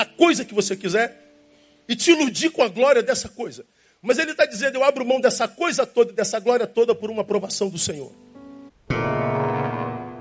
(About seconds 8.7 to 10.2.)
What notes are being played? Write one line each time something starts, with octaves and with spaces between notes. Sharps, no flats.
E2 A#2 C#3 A3 D#4 A4